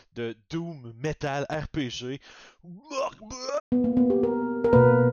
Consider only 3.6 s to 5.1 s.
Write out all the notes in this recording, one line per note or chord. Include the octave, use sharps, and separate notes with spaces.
B3
A#3
B3
G4
A#4
A#4
B2 A#3 B4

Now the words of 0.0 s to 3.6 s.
de Doom Metal RPG.